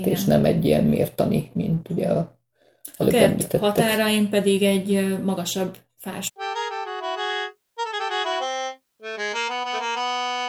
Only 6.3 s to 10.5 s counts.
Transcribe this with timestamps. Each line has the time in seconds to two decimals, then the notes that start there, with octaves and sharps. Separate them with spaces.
6.39 G4 A4
6.54 G#4 A#4
6.70 G4 A4
6.85 F#4 G#4
7.01 E4 F#4
7.16 F#4 G#4
7.78 A#4
7.85 A4
7.93 G#4
7.99 G4 A4
8.10 F#4 G#4
8.25 E4 F#4
8.40 C4
9.02 A3
9.17 G#3
9.34 A#3
9.49 B3
9.65 B3
9.73 A3
9.79 A#3
9.96 B3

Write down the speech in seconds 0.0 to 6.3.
Igen. és nem egy ilyen mértani, mint ugye a, a kert határain pedig egy magasabb fás